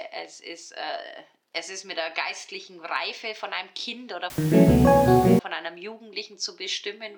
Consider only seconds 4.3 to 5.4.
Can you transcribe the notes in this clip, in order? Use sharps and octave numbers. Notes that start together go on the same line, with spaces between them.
D#3
E3 F#3 A3 C#4
D2 C3 E3 B3
C#5 G#5
B2 F#4
B2 F#3 G3 A#3